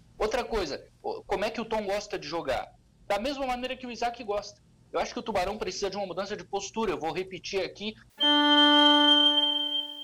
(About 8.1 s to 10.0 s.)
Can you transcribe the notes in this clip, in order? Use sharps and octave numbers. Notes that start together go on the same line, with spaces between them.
D4 G7